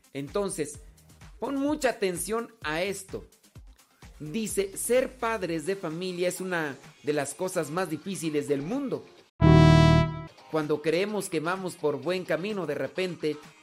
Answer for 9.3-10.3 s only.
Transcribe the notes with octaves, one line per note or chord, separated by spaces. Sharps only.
D#1 D#3 E4 F#4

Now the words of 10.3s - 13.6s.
Cuando creemos que vamos por buen camino, de repente